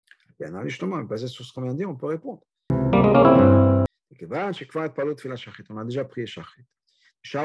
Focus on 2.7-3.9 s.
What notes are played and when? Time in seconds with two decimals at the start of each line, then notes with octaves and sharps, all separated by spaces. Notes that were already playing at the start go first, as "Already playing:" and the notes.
Already playing: C#2 C3 E3
2.93 G3 A#3
3.04 G#3
3.15 A#3 C#4
3.25 C4 E4
3.35 G2 E3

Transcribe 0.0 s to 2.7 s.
Bien, justement, basé sur ce qu'on vient de dire, on peut répondre.